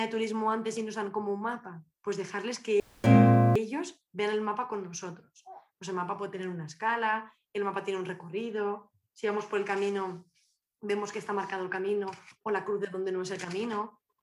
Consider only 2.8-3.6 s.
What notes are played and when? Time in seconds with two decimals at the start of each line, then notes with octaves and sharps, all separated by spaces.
3.04 A#2 G#3 C4